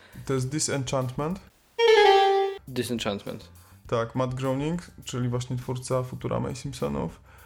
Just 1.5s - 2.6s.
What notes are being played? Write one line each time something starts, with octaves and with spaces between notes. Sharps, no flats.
A#4
A4
G#4
G4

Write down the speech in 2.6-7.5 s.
Disenchantment. Tak, Matt Groening, czyli właśnie twórca Futurama i Simpsonów.